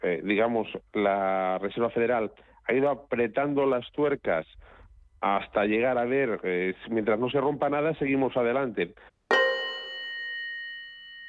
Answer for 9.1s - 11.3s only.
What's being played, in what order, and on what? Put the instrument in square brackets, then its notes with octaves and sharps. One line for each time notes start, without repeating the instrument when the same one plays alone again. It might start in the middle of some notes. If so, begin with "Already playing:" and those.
[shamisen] A#4 C5 [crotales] A#6 F#7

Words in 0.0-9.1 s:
digamos, la Reserva Federal ha ido apretando las tuercas hasta llegar a ver, eh, mientras no se rompa nada, seguimos adelante.